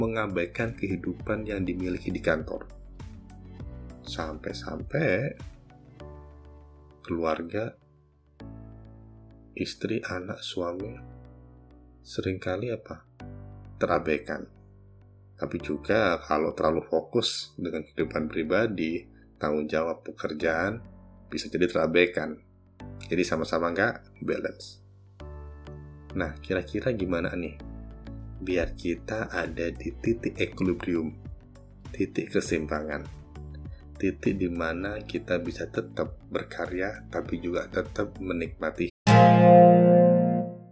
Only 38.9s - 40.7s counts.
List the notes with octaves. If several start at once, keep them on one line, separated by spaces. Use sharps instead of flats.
A#2 F3 G#3